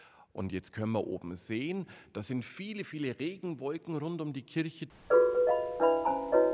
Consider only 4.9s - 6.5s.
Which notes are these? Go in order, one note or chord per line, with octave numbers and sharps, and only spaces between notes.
F4 F#4 G#4 A4 B4 D5
B4
D#5 F5 B5
D4 E4 B4 D5 E5 B5
C#4 C5 G#5 A#5 B5
E4 F#4 B4 C#5 D#5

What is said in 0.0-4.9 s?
Und jetzt können wir oben sehen, da sind viele, viele Regenwolken rund um die Kirche